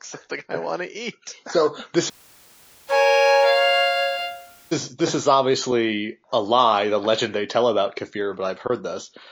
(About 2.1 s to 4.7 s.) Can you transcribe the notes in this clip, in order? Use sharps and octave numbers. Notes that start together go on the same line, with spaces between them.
A#4 C#5 G#5
F5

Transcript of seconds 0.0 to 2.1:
something I want to eat. So this